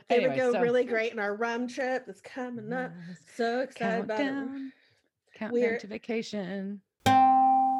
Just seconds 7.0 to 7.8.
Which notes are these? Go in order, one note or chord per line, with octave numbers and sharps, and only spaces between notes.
C4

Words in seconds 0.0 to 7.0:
They would go so- really great in our rum trip that's coming up. yes, So excited about it. countdown, countdown We're- to vacation.